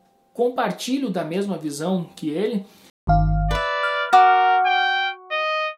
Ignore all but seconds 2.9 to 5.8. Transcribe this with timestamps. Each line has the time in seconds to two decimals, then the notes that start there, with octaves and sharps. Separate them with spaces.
3.07 G1 D#3 F5
3.51 B4 D5 E5
3.83 F6
4.13 F#4 A#4 F#5 D6
4.66 G5
5.32 D#5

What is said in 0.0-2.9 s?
compartilho da mesma visão que ele